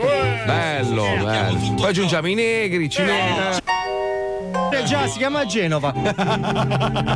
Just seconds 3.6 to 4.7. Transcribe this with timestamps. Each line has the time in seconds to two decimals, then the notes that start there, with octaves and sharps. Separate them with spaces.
3.67 F#4 A#5
3.83 G4 B4 D#5
4.40 F#3 C#5
4.54 C5 F5 F#5 G#5